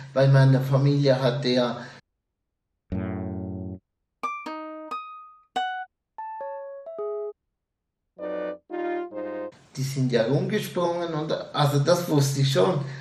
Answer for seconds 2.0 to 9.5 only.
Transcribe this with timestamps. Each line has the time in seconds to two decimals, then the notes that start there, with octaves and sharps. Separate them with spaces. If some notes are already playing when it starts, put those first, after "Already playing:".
2.92 F#2 A2
4.23 D6
4.46 D#4
4.91 D#6
5.56 F#5
6.18 A5
6.41 C#5
6.86 E5
6.99 G#4
8.18 F2 F#3 D#4 B4 D5
8.71 G3 D#4 F4
9.11 G#2 G3 D#4 F4 C5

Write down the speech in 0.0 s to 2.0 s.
weil meine Familie hatte ja,